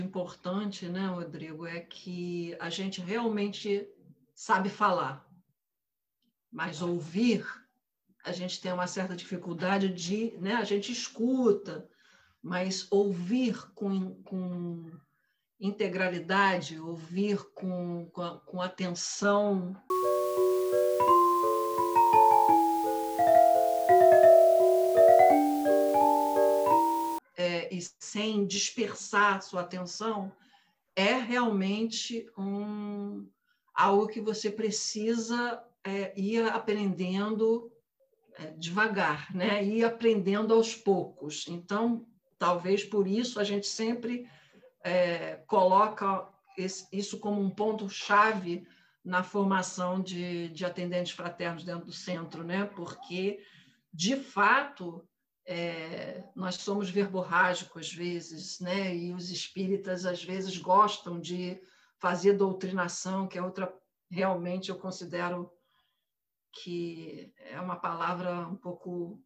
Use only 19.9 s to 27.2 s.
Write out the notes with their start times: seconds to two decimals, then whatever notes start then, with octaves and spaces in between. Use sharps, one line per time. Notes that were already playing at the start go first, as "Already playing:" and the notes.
Already playing: F#4 C#6
20.03 B4 D5
20.37 F#4
20.72 B4 D5
21.00 B5
21.07 F4 C6
21.43 A4 C#5
21.78 F4 B5
21.96 A#5
22.13 A4 C#5 A5
22.31 G#5
22.49 E4 G#5
22.84 A4 C5
23.19 E4 F5
23.27 E5
23.35 F5
23.54 A4 C5
23.89 F#4 F5
24.00 E5
24.12 D#5
24.23 A#4 D5 E5
24.60 F#4
24.95 A#4 D5 E5
25.08 F5
25.19 F#5
25.30 D4 G5
25.65 G4 A#4 D5
25.94 G#5
26.01 D4 A5
26.36 G4 A#4 D5
26.66 B5
26.70 E4 A#5